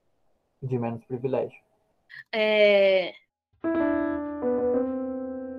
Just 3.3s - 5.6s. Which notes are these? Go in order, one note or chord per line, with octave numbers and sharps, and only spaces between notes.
E4
E4
D4
B3
B3
C4